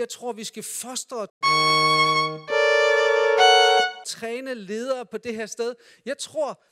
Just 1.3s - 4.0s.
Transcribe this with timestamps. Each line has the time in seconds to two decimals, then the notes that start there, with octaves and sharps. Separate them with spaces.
1.44 D#3 C#6
2.50 A4 A#4 C#5 D5
3.38 F#5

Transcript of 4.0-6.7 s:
træne ledere på det her sted. Jeg tror,